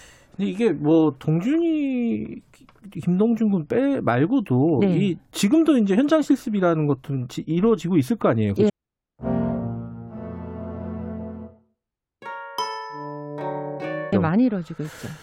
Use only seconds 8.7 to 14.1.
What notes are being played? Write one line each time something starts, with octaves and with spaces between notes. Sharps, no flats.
C2 F2 C3 G3 A#3
A#2
F2 B2 A3
A#4 C#5
A4 B5
D3
D#3 F#3
D#3 F#4 C#5 D5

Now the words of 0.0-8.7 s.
근데 이게 뭐 동준이 김동준 군 빼 말고도 네. 이 지금도 이제 현장 실습이라는 것도 지- 이루어지고 있을 거 아니에요, 그죠?